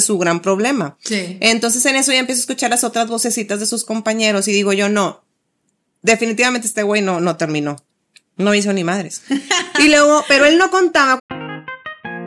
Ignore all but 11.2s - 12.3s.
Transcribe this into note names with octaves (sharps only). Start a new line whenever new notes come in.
D#3 C4 F4
A#4
G#4
C5
D#5
F3 A#3 G#5